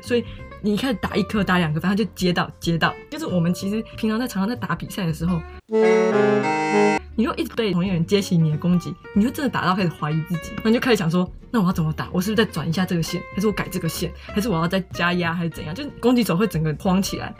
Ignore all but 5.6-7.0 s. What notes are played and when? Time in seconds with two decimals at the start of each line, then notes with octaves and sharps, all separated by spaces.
5.71 A3
5.82 F#3
6.11 C3 G#3
6.42 D#3
6.71 G#3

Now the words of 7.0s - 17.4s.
你就一直被同一个人接起你的攻击，你就真的打到开始怀疑自己，那你就开始想说，那我要怎么打？我是不是再转一下这个线，还是我改这个线，还是我要再加压，还是怎样？就攻击手会整个慌起来。